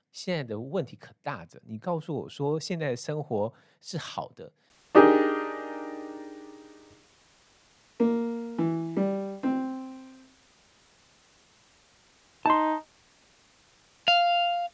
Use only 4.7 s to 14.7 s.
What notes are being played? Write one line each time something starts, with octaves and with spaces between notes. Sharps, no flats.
D4 D#4 G4 G#4 A#4
A#3
E3
G3
C4
D#4 A5 C6
F5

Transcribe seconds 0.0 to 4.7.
现在的问题可大着。你告诉我说现在的生活是好的。